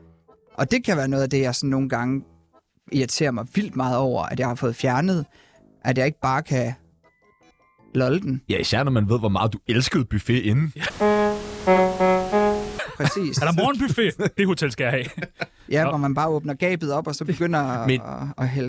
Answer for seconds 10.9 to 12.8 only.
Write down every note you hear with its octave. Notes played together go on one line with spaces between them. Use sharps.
G#3
F#3
F#3
G#3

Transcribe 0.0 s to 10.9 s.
Og det kan være noget af det, jeg sådan nogle gange irriterer mig vildt meget over, at jeg har fået fjernet, at jeg ikke bare kan lolle den. Ja, især når man ved, hvor meget du elskede buffet inden.